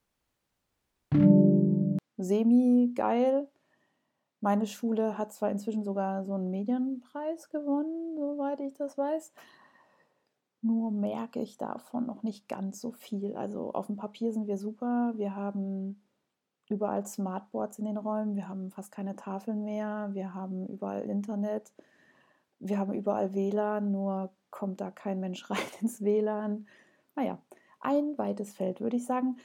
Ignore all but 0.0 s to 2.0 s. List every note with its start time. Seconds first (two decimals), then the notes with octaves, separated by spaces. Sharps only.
1.12 D3
1.15 D4
1.17 G#3
1.20 F3
1.23 G3